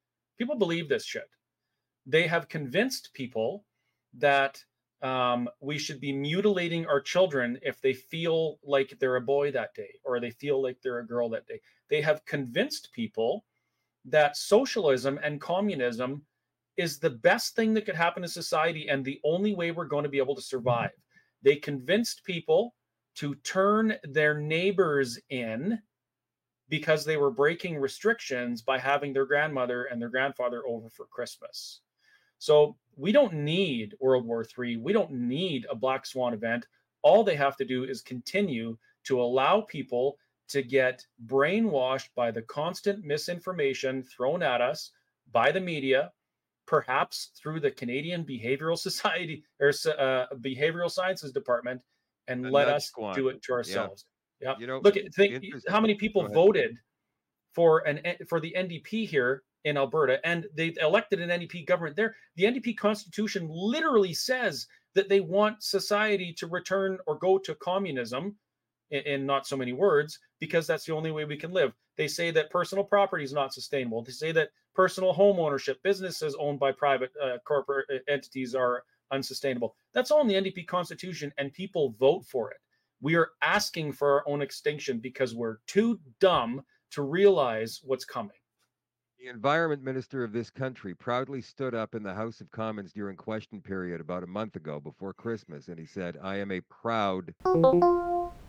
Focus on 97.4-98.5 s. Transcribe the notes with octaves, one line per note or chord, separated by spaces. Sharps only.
F#4
E3
C4
F3
F4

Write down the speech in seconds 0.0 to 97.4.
people believe this shit. They have convinced people that um, we should be mutilating our children if they feel like they're a boy that day or they feel like they're a girl that day. They have convinced people that socialism and communism is the best thing that could happen to society and the only way we're going to be able to survive. They convinced people to turn their neighbors in because they were breaking restrictions by having their grandmother and their grandfather over for Christmas. So we don't need World War III. We don't need a black swan event. All they have to do is continue to allow people to get brainwashed by the constant misinformation thrown at us by the media, perhaps through the Canadian Behavioral Society or uh, Behavioral Sciences Department, and let us squad. do it to ourselves. Yeah. yeah. You know, look, at think how many people voted for an for the NDP here in Alberta, and they elected an NDP government there. The NDP constitution literally says that they want society to return or go to communism in, in, not so many words because that's the only way we can live. They say that personal property is not sustainable. They say that personal home ownership, businesses owned by private uh, corporate uh, entities are unsustainable. That's all in the NDP constitution, and people vote for it. We are asking for our own extinction because we're too dumb to realize what's coming. The environment minister of this country proudly stood up in the House of Commons during question period about a month ago before Christmas and he said, I am a proud